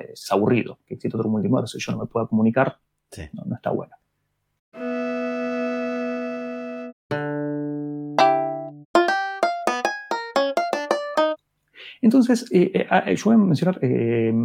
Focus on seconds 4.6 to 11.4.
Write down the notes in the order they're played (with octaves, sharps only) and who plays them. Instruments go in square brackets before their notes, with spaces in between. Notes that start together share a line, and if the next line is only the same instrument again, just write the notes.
[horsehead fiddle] B3 E5
[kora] D3
[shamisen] E4 G4
[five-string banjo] F4
G4
F5
B3
G#5
A#4
C#4
F5
D4
D5
D#4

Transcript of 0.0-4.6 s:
es aburrido, que existe otro multiverso y yo no me pueda comunicar, no, está bueno.